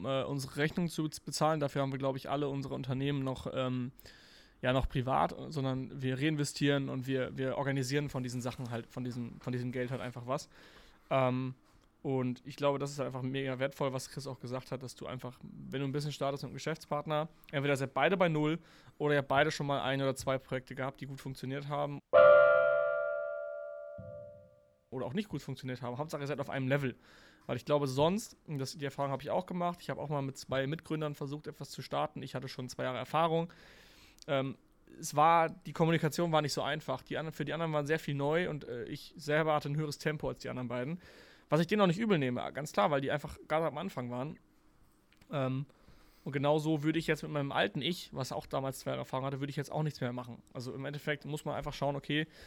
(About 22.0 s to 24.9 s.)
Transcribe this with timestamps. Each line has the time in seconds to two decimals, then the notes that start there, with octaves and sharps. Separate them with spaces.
22.13 C5 D5 E5 D6 F6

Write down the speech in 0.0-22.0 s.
äh, unsere Rechnung zu bezahlen. Dafür haben wir, glaube ich, alle unsere Unternehmen noch ähm, ja noch privat, sondern wir reinvestieren und wir, wir organisieren von diesen Sachen halt, von diesem, von diesem Geld halt einfach was. Ähm, und ich glaube, das ist halt einfach mega wertvoll, was Chris auch gesagt hat, dass du einfach, wenn du ein bisschen startest mit einem Geschäftspartner, entweder seid beide bei Null oder ihr habt beide schon mal ein oder zwei Projekte gehabt, die gut funktioniert haben